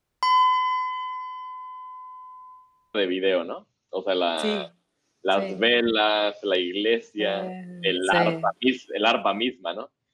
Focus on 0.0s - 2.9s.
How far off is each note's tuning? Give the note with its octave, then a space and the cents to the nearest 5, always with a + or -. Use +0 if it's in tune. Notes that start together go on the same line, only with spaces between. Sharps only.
B5 +45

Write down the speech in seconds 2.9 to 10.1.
de video, ¿no? O sea, la, las velas, la iglesia, eh, el, arpa, el arpa misma, ¿no?